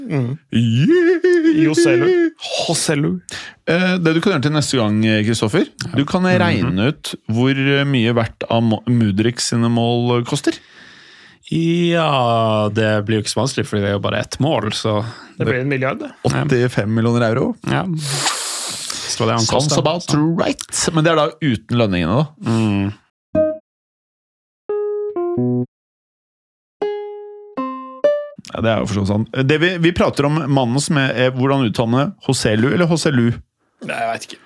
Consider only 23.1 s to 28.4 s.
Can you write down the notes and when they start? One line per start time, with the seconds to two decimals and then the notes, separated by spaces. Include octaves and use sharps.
23.35 D#4
24.69 G#4
25.16 F4
25.37 B2 B3
26.82 G#4
27.57 C4
28.04 D5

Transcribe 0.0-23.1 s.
Mm. Joselu. Joselu. Eh, Det du kan gjøre til neste gang, Kristoffer Du kan regne ut hvor mye hvert av Mudrik sine mål koster. Ja, det blir jo ikke så vanskelig, fordi det er jo bare ett mål, så Det blir en milliard, det. 85 millioner euro. ja. Så det Sounds about right. Men det er da uten lønningene, da.